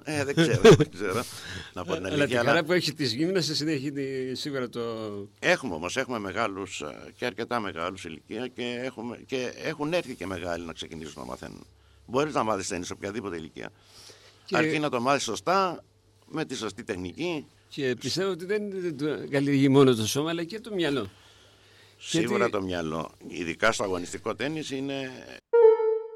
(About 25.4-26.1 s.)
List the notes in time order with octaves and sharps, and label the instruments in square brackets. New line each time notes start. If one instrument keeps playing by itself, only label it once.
[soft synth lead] A#4
A4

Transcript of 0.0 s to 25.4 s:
Ε, δεν ξέρω, δεν ξέρω. να πω την Αλλά τη αλήθεια. χαρά Αλλά που έχει της γύμναστης είναι έχει τη- σίγουρα το... έχουμε όμως έχουμε μεγάλους και αρκετά μεγάλους ηλικία και, έχουμε, και έχουν έρθει και μεγάλοι να ξεκινήσουν να μαθαίνουν. Μπορείς να μάθεις τέννη σε οποιαδήποτε ηλικία. Και- Αρκεί να το μάθεις σωστά, με τη σωστή τεχνική. Και πιστεύω ότι δεν δεν το καλλιεργεί μόνο το σώμα αλλά και το μυαλό. Σίγουρα Γιατί- το μυαλό, ειδικά στο αγωνιστικό τέννις, είναι,